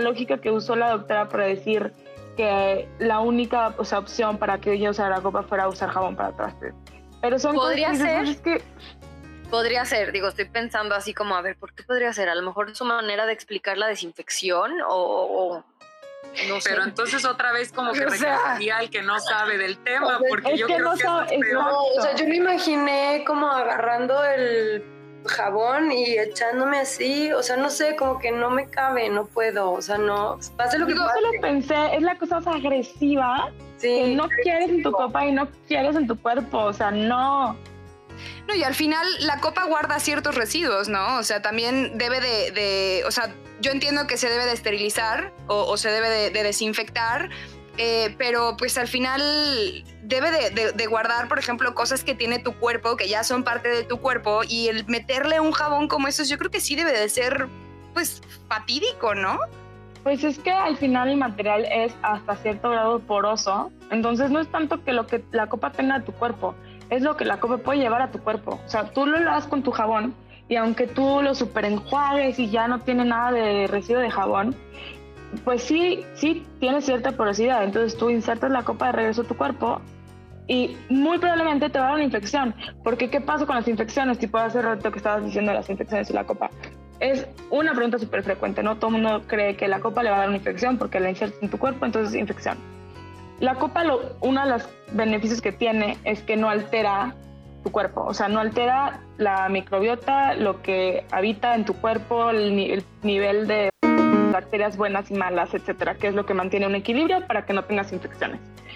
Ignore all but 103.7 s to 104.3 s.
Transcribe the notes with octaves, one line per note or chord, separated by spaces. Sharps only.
A#3 D#4
A#3 D#4
G#3